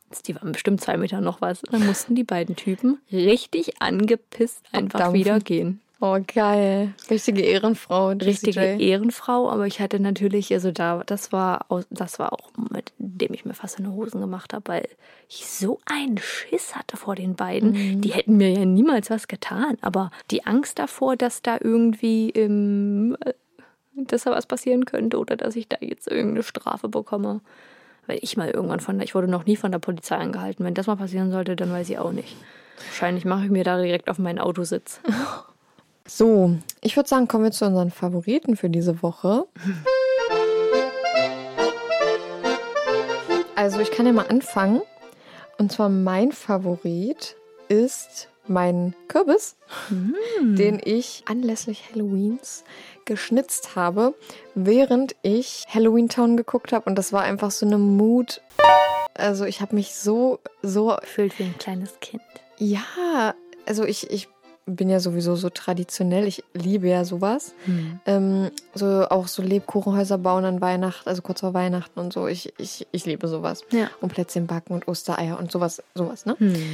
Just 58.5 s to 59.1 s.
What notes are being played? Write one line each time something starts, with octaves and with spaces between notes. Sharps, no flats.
D5 F#5 A#5